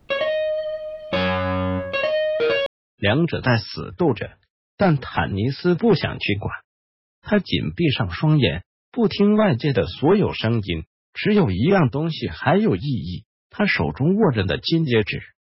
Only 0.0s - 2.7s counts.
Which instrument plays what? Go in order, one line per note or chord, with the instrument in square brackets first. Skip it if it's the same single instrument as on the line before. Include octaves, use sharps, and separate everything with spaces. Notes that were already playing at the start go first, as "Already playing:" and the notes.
[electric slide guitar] C#5
D#5
F#2 F#3 C#5
C#5
D#5
A#4
C#5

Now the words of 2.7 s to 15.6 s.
两者在死斗着，但坦尼斯不想去管。他紧闭上双眼，不听外界的所有声音。只有一样东西还有意义，他手中握着的金戒指。